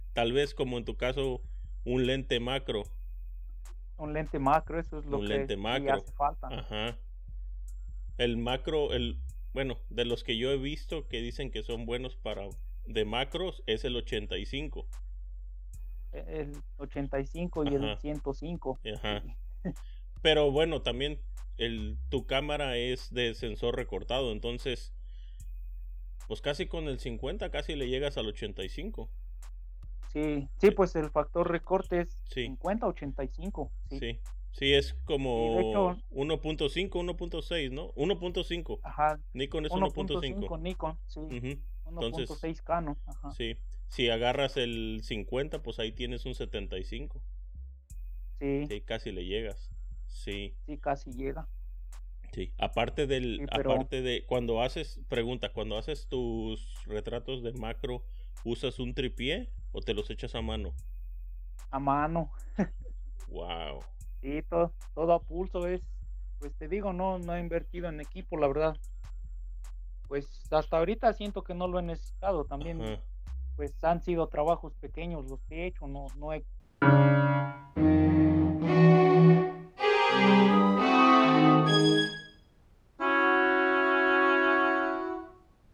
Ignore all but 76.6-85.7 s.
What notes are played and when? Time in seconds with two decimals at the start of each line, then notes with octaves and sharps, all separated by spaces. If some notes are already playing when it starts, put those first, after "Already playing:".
76.82 C#3 D4
77.77 F2 D#3
78.62 E3 D4 F#4
79.79 G4 G#4 A#4 C5
80.10 C3 G3 B5
80.49 G2 D#6
80.78 A3 C4 E4 F#4
81.23 D#3
81.68 G#3 G#6
83.01 C#4 E4 F#4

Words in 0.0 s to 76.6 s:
Tal vez como en tu caso un lente macro, Un lente macro, eso es lo Un que lente macro. hace falta. Ajá. El macro, el bueno, de los que yo he visto que dicen que son buenos para de macros es el 85. E- El 85 y Ajá. el 105. Ajá. Pero bueno, también el tu cámara es de sensor recortado, entonces pues casi con el 50 casi le llegas al 85. Sí, sí, pues el factor recorte es Sí. 50, 85. Sí. Sí. Sí, es como Y de hecho- 1.5, 1.6, ¿no? 1.5. Ajá, Nikon es 1.5 1.5. Nikon, sí. Ujú. 1.6 Canon, ajá. Sí. Si agarras el 50, pues ahí tienes un 75. Sí, Sí, casi le llegas. Sí, sí, casi llega. sí. Aparte del, Sí, pero- aparte de, cuando haces, pregunta, cuando haces tus retratos de macro, ¿usas un tripié o te los echas a mano? A mano, Wow. sí, todo, todo a pulso es, pues te digo, no, no he invertido en equipo, la verdad. Pues hasta ahorita siento que no lo he necesitado también. Ajá. Pues han sido trabajos pequeños los que he hecho, no, no he,